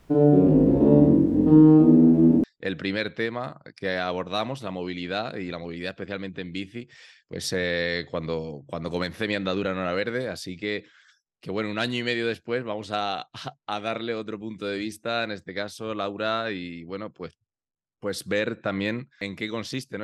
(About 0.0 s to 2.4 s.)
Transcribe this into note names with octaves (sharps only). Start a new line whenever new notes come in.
D3
F#2
G#1
C#2
D2
F#1
F1
D#3
E2
E2
D#1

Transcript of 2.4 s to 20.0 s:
el primer tema que abordamos, la movilidad y la movilidad especialmente en bici, pues eh, cuando, cuando comencé mi andadura en Hora Verde. Así que, que bueno, un año y medio después vamos a, a darle otro punto de vista, en este caso, Laura, y bueno, pues pues ver también en qué consiste ¿no?